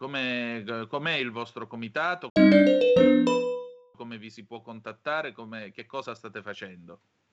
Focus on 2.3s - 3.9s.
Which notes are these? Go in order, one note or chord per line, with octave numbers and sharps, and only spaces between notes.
G3 C4 D#4 D#5
D4 D5
C5
B4
F3 B3 D4 C5
B4 B5